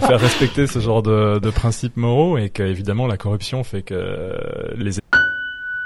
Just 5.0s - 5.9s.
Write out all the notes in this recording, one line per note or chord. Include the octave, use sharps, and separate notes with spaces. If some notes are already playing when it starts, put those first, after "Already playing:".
F#6